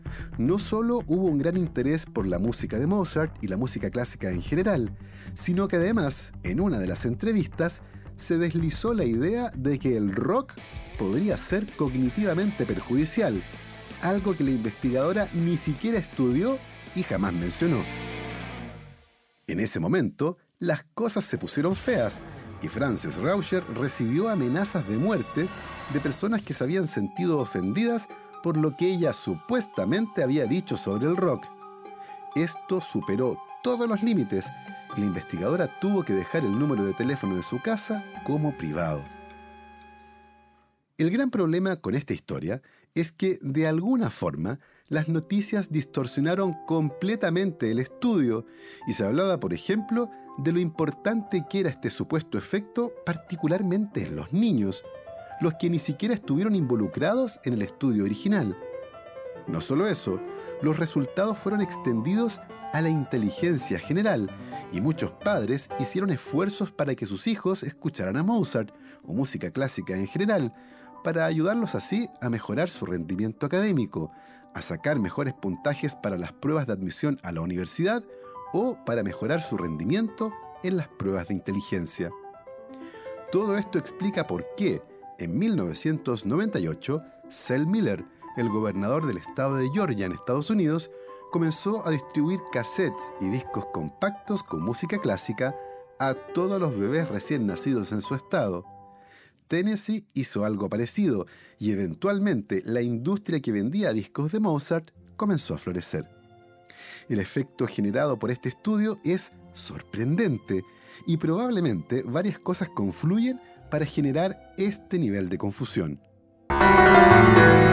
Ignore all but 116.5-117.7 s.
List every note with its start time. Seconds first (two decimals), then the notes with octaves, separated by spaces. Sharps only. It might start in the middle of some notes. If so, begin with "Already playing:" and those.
Already playing: C#2
116.61 G3 F#4
116.78 F#4
116.86 G3
116.94 F4
117.11 A2 F#4
117.36 E3 F#4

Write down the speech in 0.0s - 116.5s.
No solo hubo un gran interés por la música de Mozart y la música clásica en general, sino que además, en una de las entrevistas, se deslizó la idea de que el rock podría ser cognitivamente perjudicial, algo que la investigadora ni siquiera estudió y jamás mencionó. En ese momento, las cosas se pusieron feas y Frances Rauscher recibió amenazas de muerte de personas que se habían sentido ofendidas por lo que ella supuestamente había dicho sobre el rock. Esto superó todos los límites y la investigadora tuvo que dejar el número de teléfono de su casa como privado. El gran problema con esta historia es que, de alguna forma, las noticias distorsionaron completamente el estudio y se hablaba, por ejemplo, de lo importante que era este supuesto efecto, particularmente en los niños, los que ni siquiera estuvieron involucrados en el estudio original. No solo eso, los resultados fueron extendidos a la inteligencia general y muchos padres hicieron esfuerzos para que sus hijos escucharan a Mozart o música clásica en general, para ayudarlos así a mejorar su rendimiento académico, a sacar mejores puntajes para las pruebas de admisión a la universidad o para mejorar su rendimiento en las pruebas de inteligencia. Todo esto explica por qué, en 1998, Sel Miller, el gobernador del estado de Georgia en Estados Unidos, comenzó a distribuir cassettes y discos compactos con música clásica a todos los bebés recién nacidos en su estado. Tennessee hizo algo parecido y eventualmente la industria que vendía discos de Mozart comenzó a florecer. El efecto generado por este estudio es sorprendente y probablemente varias cosas confluyen para generar este nivel de confusión.